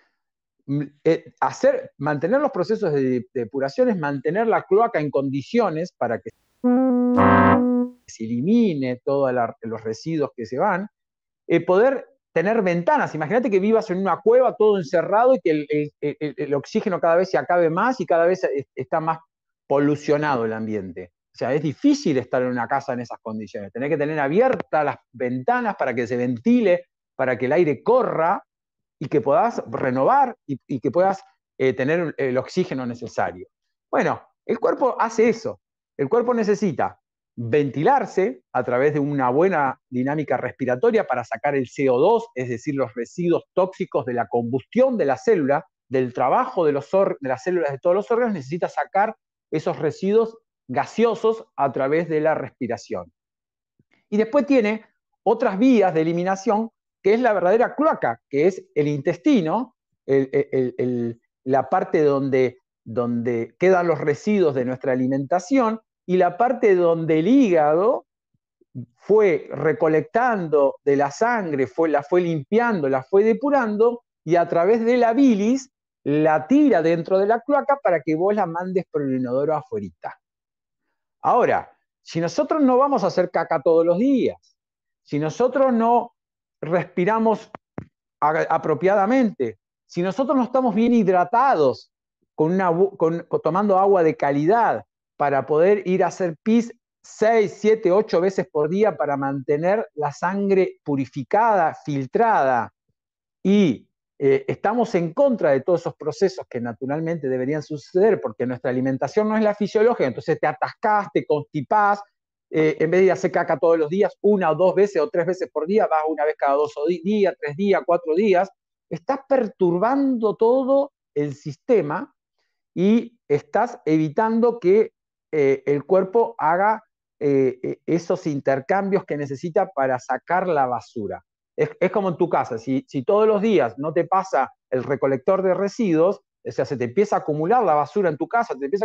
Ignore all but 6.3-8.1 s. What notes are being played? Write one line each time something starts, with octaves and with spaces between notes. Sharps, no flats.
B3
C4
B3
G2 F#3 C4 G4